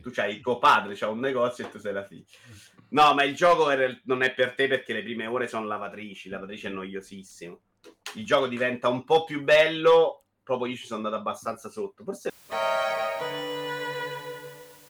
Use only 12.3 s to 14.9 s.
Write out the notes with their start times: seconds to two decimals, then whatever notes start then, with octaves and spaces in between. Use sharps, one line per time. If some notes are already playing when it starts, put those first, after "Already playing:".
12.51 A#4 C#5 D#5 E5 G5
13.16 D3 B4